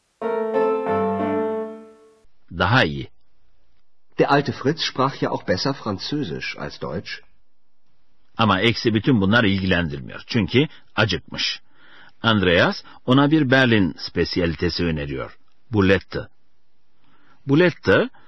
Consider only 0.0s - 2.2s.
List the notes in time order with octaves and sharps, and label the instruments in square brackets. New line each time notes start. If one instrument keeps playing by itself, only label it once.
[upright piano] A3 [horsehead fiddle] A#4
[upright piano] C4 [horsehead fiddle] A4
[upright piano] G2 [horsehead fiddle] A4
[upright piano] A3 [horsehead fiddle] D4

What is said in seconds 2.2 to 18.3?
daha iyi. Der alte Fritz sprach ja auch besser Französisch als Deutsch. Ama eksi bütün bunlar ilgilendirmiyor. Çünkü acıkmış. Andreas ona bir Berlin spesiyalitesi öneriyor. Bulette. Bulette